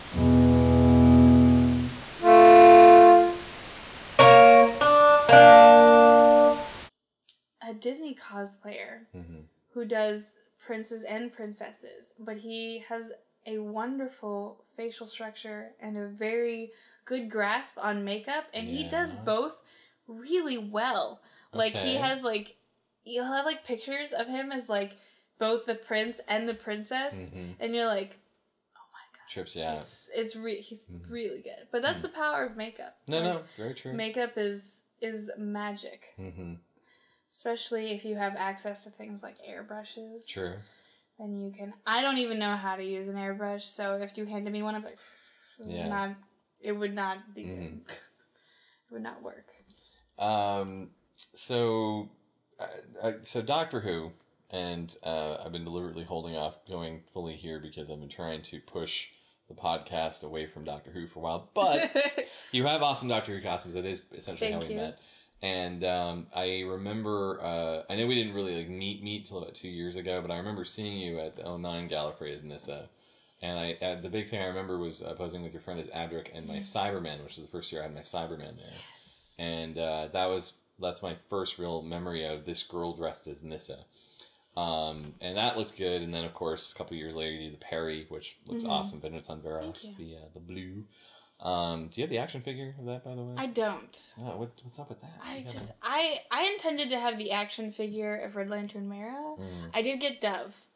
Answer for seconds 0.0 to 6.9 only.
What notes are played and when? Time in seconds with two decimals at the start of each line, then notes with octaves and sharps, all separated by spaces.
0.13 E2 B2
2.22 A3 F4
4.19 A#3 A#4 C#5
4.81 D4
5.29 A#3 D4